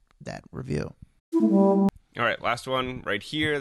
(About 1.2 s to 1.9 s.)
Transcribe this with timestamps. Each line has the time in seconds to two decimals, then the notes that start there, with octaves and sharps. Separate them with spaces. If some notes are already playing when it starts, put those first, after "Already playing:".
1.33 E4
1.41 A3
1.49 G3